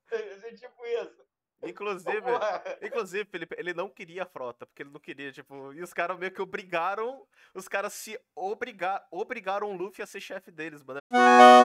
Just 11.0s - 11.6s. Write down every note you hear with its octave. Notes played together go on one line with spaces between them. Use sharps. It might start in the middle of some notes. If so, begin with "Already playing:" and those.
B3 F#4 F#5
G#5
D#5 F#5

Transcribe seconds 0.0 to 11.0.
É tipo isso. Inclusive. Inclusive, Felipe, ele não queria a frota, porque ele não queria, tipo, e os caras meio que obrigaram, os caras se obrigar, obrigaram o Luffy a ser chefe deles, mano,